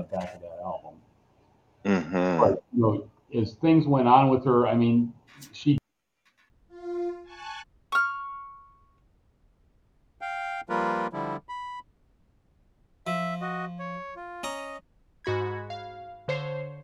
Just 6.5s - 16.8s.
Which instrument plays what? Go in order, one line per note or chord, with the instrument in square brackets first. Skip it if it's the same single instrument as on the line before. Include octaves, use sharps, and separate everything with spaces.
[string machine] F4
G#5 A5 C#6 F#6
[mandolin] C#6 F6
[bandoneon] F5 G5
F3 G3 A#3 F4 A#4 B4
D3 F3 G3 E4
B5
[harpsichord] F3 [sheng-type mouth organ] E5
[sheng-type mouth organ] F#4 D#5
C#5
F4
[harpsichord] C#4 A#5 D#6 [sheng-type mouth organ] D#5
[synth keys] G#2 F#4 B5 G#6
F5
D3 C5 C#5 C7